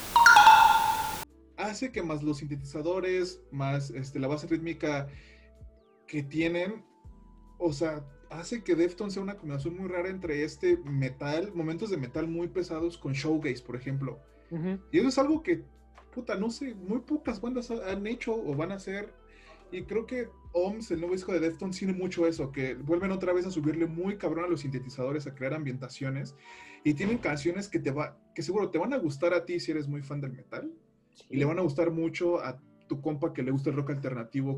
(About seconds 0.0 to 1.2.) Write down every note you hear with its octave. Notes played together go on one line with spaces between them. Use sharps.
A#5
F6
G#5
A5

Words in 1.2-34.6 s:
hace que más los sintetizadores, más este, la base rítmica que tienen, o sea, hace que Deftones sea una combinación muy rara entre este metal, momentos de metal muy pesados con showgaze, por ejemplo. Y eso es algo que, puta, no sé, muy pocas bandas ha- han hecho o van a hacer. Y creo que OMS, el nuevo disco de Deftones, tiene mucho eso, que vuelven otra vez a subirle muy cabrón a los sintetizadores, a crear ambientaciones. Y tienen canciones que, te va, que seguro te van a gustar a ti si eres muy fan del metal. Y le van a gustar mucho a tu compa que le gusta el rock alternativo,